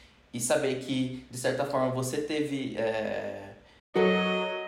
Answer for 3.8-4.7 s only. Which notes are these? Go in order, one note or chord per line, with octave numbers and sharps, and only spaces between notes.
F#3 F#4 A4 A#4 D#5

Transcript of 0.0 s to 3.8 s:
E saber que, de certa forma, você teve é,